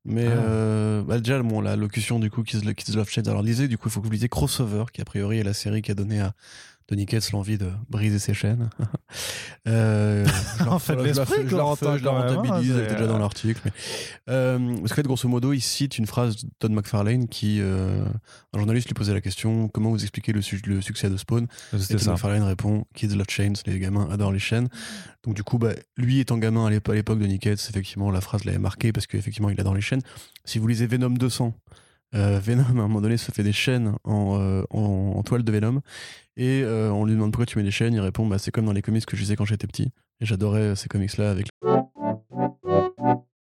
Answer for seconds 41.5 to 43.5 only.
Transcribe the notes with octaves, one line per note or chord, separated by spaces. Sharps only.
C3 F#3 A3 C4 F#4 A4
A2 F#3 A3 D4
C3 F#3 B3 D4
G2 E3 G3 F#4
B2 G3 B3 D4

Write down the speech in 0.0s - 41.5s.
Mais Ah. euh, bah, déjà, bon, la locution du coup, Kids, Kids Love Shades. Alors, lisez, du coup, il faut que vous lisiez Crossover, qui a priori est la série qui a donné à Donny Cates l'envie de briser ses chaînes. euh, En fait, l'esprit, je leur- je même, hein, rentabilise, elle était déjà dans l'article. Mais, euh, parce fait, grosso modo, il cite une phrase de Todd McFarlane qui, euh, un journaliste lui posait la question, comment vous expliquez le, su- le succès de Spawn? Et C'était Todd. McFarlane répond Kids love chains, les gamins adorent les chaînes. Donc du coup, bah, lui étant gamin à l'épo- à l'époque de Nick Cage, effectivement, la phrase l'avait marqué parce qu'effectivement, il adore les chaînes. Si vous lisez Venom 200, euh, Venom à un moment donné se fait des chaînes en, euh, en, en toile de Venom et euh, on lui demande pourquoi tu mets des chaînes, il répond bah c'est comme dans les comics que je lisais quand j'étais petit et j'adorais ces comics là avec